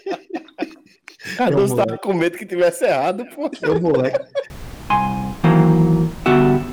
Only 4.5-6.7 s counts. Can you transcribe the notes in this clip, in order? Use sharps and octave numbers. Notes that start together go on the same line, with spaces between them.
C2 G#5 C6
D#3 E3 F#3 A#3 C5
D3 G3 B3 F#4 E5